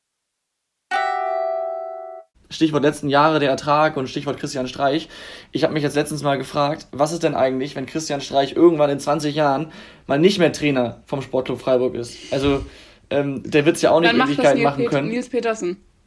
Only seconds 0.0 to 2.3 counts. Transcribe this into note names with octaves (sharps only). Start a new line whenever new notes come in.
F#4 G4 E5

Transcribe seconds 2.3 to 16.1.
Stichwort letzten Jahre der Ertrag und Stichwort Christian Streich. Ich habe mich jetzt letztens mal gefragt, was ist denn eigentlich, wenn Christian Streich irgendwann in 20 Jahren mal nicht mehr Trainer vom Sportclub Freiburg ist? Also, ähm, der wird es ja auch nicht Ewigkeiten machen Pet können. Nils Petersen.